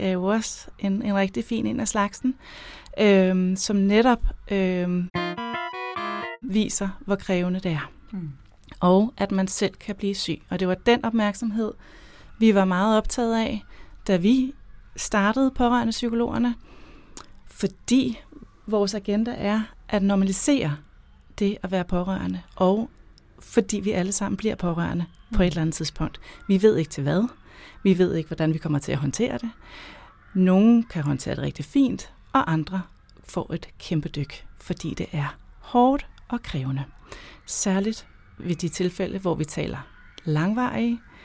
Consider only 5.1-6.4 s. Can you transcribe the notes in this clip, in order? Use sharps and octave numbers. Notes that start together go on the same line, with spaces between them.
F3 D#4 F4
A#3 B5
F4 E5 F5
F#4 B4
G#3 E4 F4 D6
A#4 E5 A#5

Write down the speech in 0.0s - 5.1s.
er jo også en, en rigtig fin en af slagsen, øhm, som netop øhm,